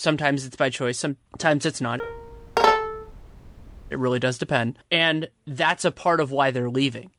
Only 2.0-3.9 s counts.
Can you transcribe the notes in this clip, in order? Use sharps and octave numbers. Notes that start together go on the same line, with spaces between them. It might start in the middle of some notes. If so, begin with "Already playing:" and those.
Already playing: A#4
A#4
A4